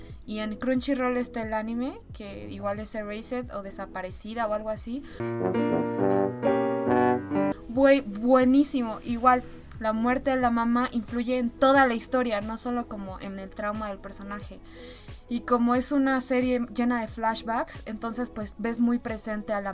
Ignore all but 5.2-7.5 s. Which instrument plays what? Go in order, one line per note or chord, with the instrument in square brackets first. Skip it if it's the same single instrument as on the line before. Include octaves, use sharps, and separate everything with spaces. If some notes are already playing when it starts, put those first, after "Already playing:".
Already playing: [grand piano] A#2
[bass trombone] F#2
[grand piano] A#3 D4
[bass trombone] E2
[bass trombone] G2 [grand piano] B2
[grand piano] A#3 C#4 G4
[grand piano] G2 [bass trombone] B2
[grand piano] D3 G3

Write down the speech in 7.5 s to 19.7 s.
Güey, buenísimo. Igual, la muerte de la mamá influye en toda la historia, no solo como en el trauma del personaje. Y como es una serie llena de flashbacks, entonces pues ves muy presente a la